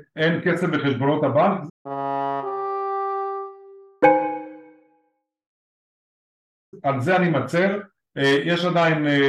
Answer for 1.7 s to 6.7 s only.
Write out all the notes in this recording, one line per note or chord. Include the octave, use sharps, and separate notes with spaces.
C#3
G4
D#4 B4 C5 G#5 C#7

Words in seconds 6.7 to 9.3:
על זה אני מצר. יש עדיין